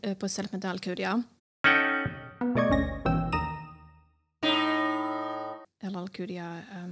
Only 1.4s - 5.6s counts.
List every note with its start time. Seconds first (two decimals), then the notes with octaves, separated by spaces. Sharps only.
1.64 C#4 D#4 A4 F#5 G5
2.41 B3
2.55 B2 A3 D5 D#5 C#6 G#6
2.69 G#1 D2 C#4 A#6
3.05 G#1 B2 E3 C#4 G5 E6
3.32 D#2 A#5 D#6 E7
4.43 A2 D#4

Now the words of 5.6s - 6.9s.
eller Alcudia